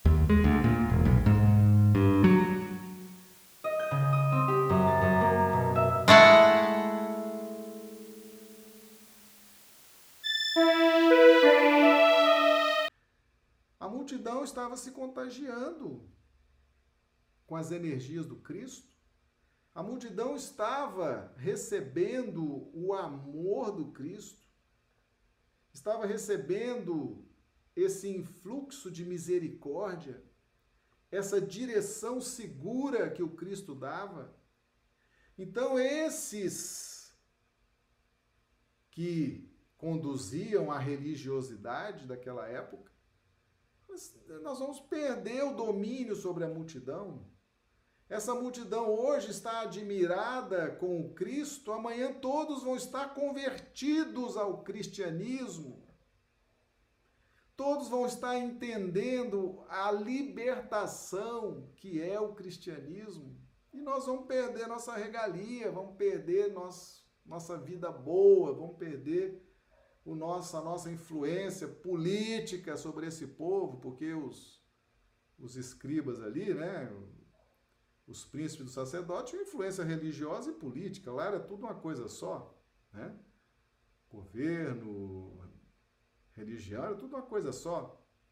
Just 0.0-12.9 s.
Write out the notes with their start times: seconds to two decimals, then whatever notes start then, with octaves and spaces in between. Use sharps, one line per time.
0.05 D#2
0.30 G#3
0.44 D2
0.64 A#2
0.90 E1
1.05 B1
1.26 G#2
1.95 G2
2.24 F#3
3.64 D#5
3.79 G6
3.91 C#3
4.12 D#6
4.32 C4
4.48 G4
4.69 F#2
4.87 A6
5.01 F#2
5.21 A#3
5.53 B2
5.76 E5
6.08 G#3 A3 E4 F#5
10.23 A6
10.56 E4
11.10 B4
11.42 D4
11.82 E5
12.25 D#5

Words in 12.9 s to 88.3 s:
A multidão estava se contagiando com as energias do Cristo. A multidão estava recebendo o amor do Cristo, estava recebendo esse influxo de misericórdia, essa direção segura que o Cristo dava. Então, esses que conduziam a religiosidade daquela época, nós vamos perder o domínio sobre a multidão. Essa multidão hoje está admirada com o Cristo, amanhã todos vão estar convertidos ao cristianismo todos vão estar entendendo a libertação que é o cristianismo. E nós vamos perder nossa regalia, vamos perder nosso, nossa vida boa, vamos perder o nosso, a nossa influência política sobre esse povo, porque os, os escribas ali, né, os príncipes do sacerdote tinham influência religiosa e política, lá era tudo uma coisa só, né? Governo, religião, era tudo uma coisa só.